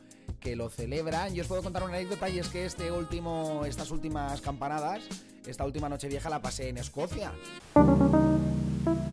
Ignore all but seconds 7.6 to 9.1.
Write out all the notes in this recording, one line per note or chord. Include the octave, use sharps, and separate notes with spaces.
D2 C#3 E3 G3 A#3 D4
C#4
C#4
D#4
E4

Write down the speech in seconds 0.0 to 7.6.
que lo celebran. Yo os puedo contar una anécdota y es que este último, estas últimas campanadas, esta última noche vieja la pasé en Escocia.